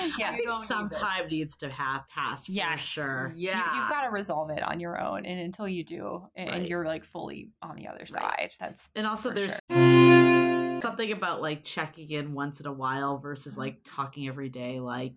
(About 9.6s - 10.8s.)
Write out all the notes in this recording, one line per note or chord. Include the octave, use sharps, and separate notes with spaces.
C3 F4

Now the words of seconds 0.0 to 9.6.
Yeah. I think don't need some this. time needs to have passed for Yes. sure. Yeah, You, have got to resolve it on your own, and until you do, and, and Right. you're like fully on the other side, that's And also, there's sure.